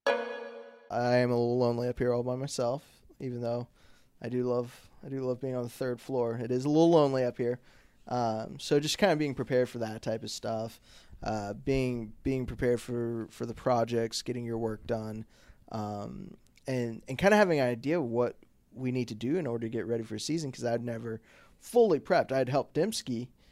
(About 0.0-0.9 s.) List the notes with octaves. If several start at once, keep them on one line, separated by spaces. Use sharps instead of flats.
A#3 B4 C#5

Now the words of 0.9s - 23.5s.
i am a little lonely up here all by myself even though i do love i do love being on the third floor it is a little lonely up here um, so just kind of being prepared for that type of stuff uh, being being prepared for for the projects getting your work done um, and and kind of having an idea of what we need to do in order to get ready for a season because i'd never fully prepped. I'd helped dembski